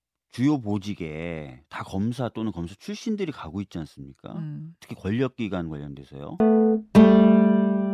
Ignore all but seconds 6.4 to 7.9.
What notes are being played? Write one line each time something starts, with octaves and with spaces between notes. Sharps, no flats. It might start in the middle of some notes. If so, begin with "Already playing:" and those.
Already playing: A3 B3
G3 A3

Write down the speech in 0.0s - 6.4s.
주요 보직에 다 검사 또는 검사 출신들이 가고 있지 않습니까? 음. 특히 권력기관 관련돼서요.